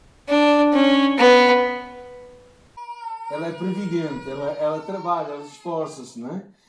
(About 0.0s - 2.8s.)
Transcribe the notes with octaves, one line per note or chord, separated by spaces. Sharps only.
D4
C#4
B3